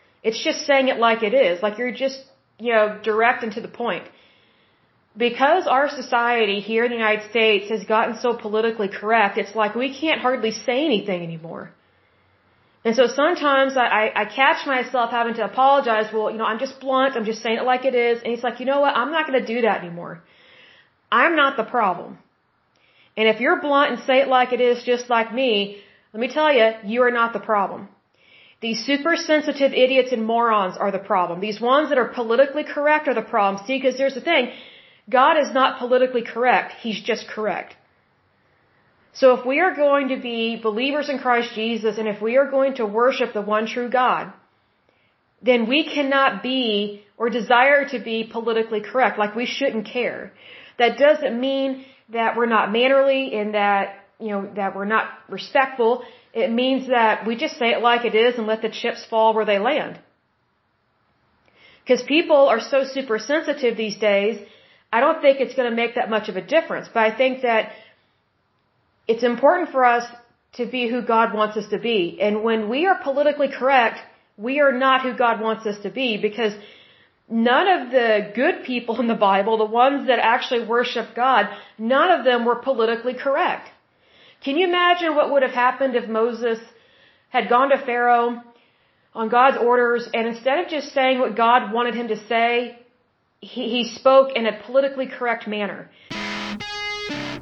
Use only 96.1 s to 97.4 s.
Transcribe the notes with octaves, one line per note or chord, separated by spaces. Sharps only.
G#3 E4
G#4
C2 D4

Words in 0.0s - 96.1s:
It's just saying it like it is, like you're just, you know, direct and to the point. Because our society here in the United States has gotten so politically correct, it's like we can't hardly say anything anymore. And so sometimes I, I, I catch myself having to apologize. Well, you know, I'm just blunt. I'm just saying it like it is. And it's like, you know what? I'm not going to do that anymore. I'm not the problem. And if you're blunt and say it like it is, just like me, let me tell you, you are not the problem. These super sensitive idiots and morons are the problem. These ones that are politically correct are the problem. See, because there's the thing. God is not politically correct. He's just correct. So if we are going to be believers in Christ Jesus and if we are going to worship the one true God, then we cannot be or desire to be politically correct. Like we shouldn't care. That doesn't mean that we're not mannerly and that, you know, that we're not respectful. It means that we just say it like it is and let the chips fall where they land. Because people are so super sensitive these days, I don't think it's going to make that much of a difference. But I think that it's important for us to be who God wants us to be. And when we are politically correct, we are not who God wants us to be because none of the good people in the Bible, the ones that actually worship God, none of them were politically correct. Can you imagine what would have happened if Moses had gone to Pharaoh on God's orders and instead of just saying what God wanted him to say, he, he spoke in a politically correct manner?